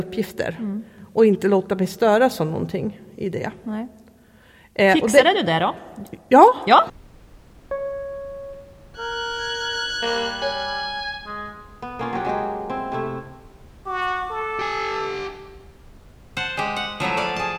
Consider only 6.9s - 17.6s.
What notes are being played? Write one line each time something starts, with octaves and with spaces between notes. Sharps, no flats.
C#5
A#4 F#6 G#6
G3 A#3
C#5 G#5
G#3
B3
A#3 C#4 F4
F#3 C#4 G4 F#5
F#3 G#3 F#4 G4
C4 E4
C3 A3 E4
F#4 D6
A4
G4 G#5
C5 F#5 A5
G#3 G4
F#5
F3 F#3 A3 E4
D5 F5 A5
G#4 A5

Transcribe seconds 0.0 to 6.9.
uppgifter. Mm. Och inte låta mig störas av någonting i det. Nej. Eh, Fixade du det då? Ja, Ja.